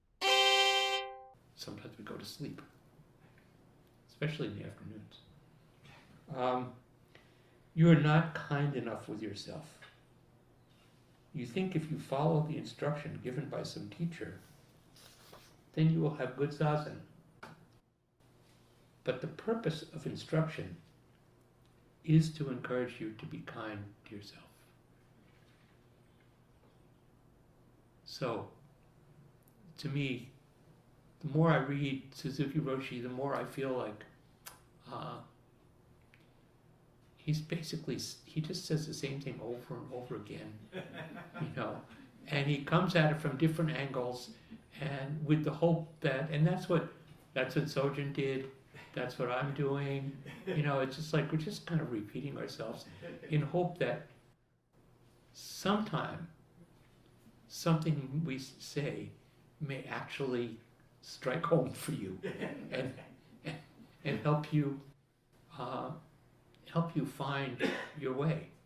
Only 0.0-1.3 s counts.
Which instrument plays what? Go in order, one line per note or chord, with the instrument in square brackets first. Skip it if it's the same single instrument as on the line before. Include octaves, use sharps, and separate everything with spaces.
[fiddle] G4 C5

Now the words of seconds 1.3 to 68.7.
sometimes we go to sleep, especially in the afternoons. Um, you are not kind enough with yourself. You think if you follow the instruction given by some teacher, then you will have good zazen. But the purpose of instruction is to encourage you to be kind to yourself. So, to me, the more I read Suzuki Roshi, the more I feel like uh, he's basically he just says the same thing over and over again, you know, and he comes at it from different angles, and with the hope that, and that's what that's what Sojin did. That's what I'm doing. You know, it's just like we're just kind of repeating ourselves in hope that sometime something we say may actually strike home for you and, and, and help you uh, help you find your way,